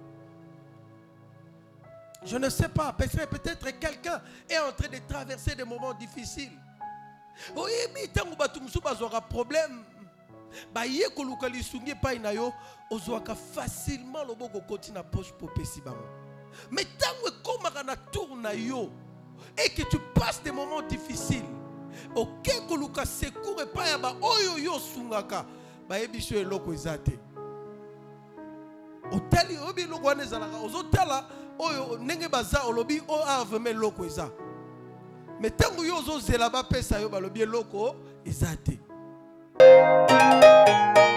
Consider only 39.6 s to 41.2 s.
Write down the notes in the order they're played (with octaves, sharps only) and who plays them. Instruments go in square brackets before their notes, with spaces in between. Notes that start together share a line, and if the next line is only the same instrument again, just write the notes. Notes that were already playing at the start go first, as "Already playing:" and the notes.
Already playing: [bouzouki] D#3 C4 D#4 C5 F5
D#3 C4 D#4 A#5
G#5
F5
D#5 G#5
A#2 G#3 G#5
A#4 D#5